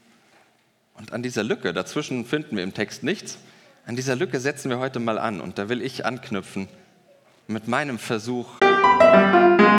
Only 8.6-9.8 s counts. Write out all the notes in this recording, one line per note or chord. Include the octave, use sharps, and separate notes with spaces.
G4
B5
E5
G3
F4
G#3